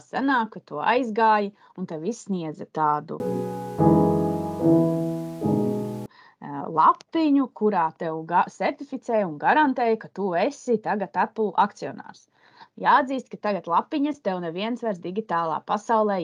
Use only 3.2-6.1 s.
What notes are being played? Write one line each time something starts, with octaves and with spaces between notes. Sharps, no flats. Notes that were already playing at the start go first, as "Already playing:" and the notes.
Already playing: B2 F#3 C#4 G#4 B4
F#2 E3 G#3 D#4 G#4
E3 B3 E4 B4
B2 G#3 D#4 G#4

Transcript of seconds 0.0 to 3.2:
senāk, ka tu aizgāji un tev izsniedza tādu